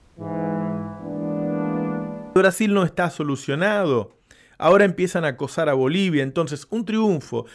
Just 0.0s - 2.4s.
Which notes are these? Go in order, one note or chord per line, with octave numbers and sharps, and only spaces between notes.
G#2 E3
E3 G#3 A#3 B3 D4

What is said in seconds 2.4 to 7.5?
Brasil no está solucionado. Ahora empiezan a acosar a Bolivia. Entonces, un triunfo